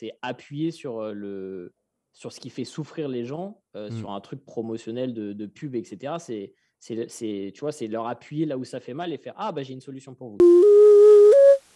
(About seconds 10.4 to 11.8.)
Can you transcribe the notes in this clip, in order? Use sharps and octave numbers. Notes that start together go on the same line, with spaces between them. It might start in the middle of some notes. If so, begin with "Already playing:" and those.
Already playing: F4
G#4
C#5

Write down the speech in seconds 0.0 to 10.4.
appuyer sur, euh, le, sur ce qui fait souffrir les gens, mm. sur un truc promotionnel de, de pub, etc. C'est, tu vois, c'est leur appuyer là où ça fait mal et faire Ah, bah j'ai une solution pour vous.